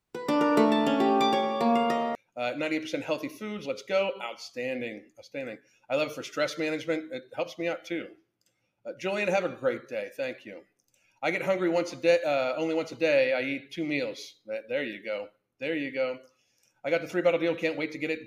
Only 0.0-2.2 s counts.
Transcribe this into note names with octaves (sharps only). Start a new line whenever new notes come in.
B4
D4
A#4
A3
A5
C#4
G4
D6
C#5
A#3
F5
D#5